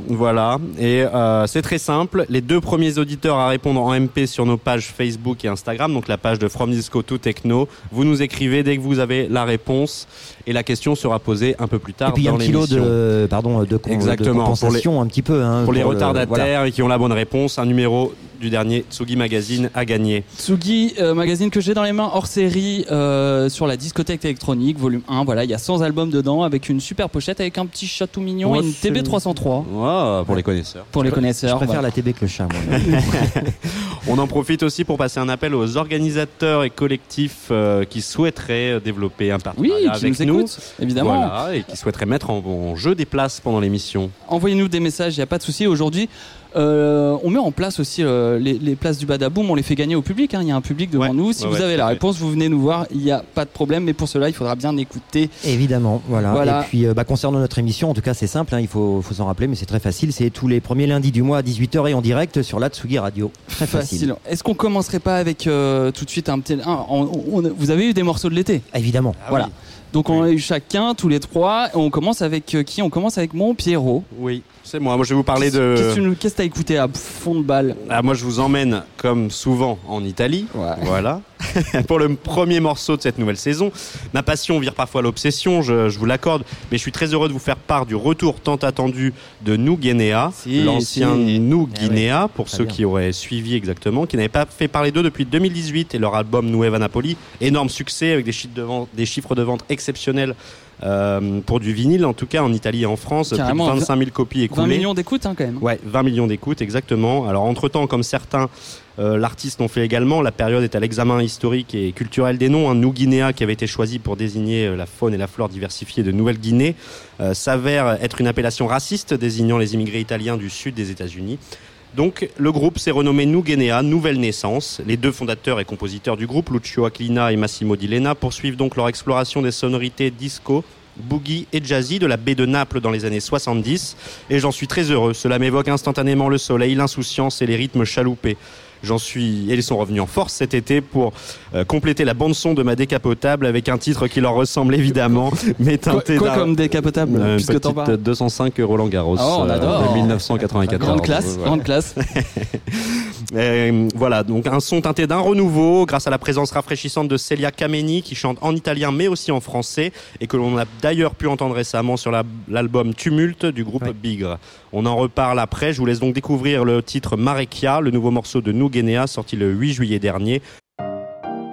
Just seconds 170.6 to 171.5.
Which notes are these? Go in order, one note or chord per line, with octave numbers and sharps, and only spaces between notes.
G2 D#5 F5
E3 G3 A#3 F5 G5